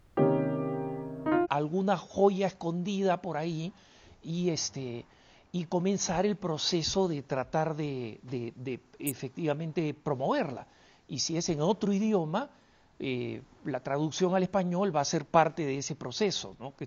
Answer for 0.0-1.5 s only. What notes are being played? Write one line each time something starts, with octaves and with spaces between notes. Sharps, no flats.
C3 D#3 A#3 C#4 G4
D#4
F4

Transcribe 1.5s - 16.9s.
alguna joya escondida por ahí y este y comenzar el proceso de tratar de, de efectivamente promoverla. Y si es en otro idioma, eh, la traducción al español va a ser parte de ese proceso, que